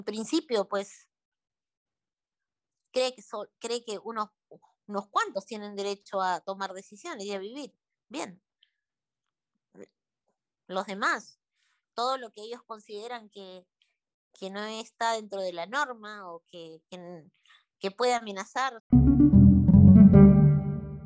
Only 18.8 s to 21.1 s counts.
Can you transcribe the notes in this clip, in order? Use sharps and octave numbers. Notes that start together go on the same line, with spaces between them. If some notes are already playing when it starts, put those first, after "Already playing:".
C#2 C#3 B3
C#4
D4
E2 B2 G3
F#3
F#2 C#3 G3
F#3
A3
G3
D2 D3 G3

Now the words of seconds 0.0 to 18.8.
principio, pues, cree que, cree que unos unos cuantos tienen derecho a tomar decisiones y a vivir bien. Los demás, todo lo que ellos consideran que, que no está dentro de la norma o que, que, puede amenazar